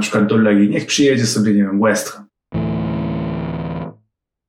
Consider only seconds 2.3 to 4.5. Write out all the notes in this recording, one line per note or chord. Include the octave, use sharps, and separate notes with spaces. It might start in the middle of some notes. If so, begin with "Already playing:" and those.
D2 A2 E3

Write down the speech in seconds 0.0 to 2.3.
przykład do Legii, niech przyjedzie sobie, nie wiem, West Ham,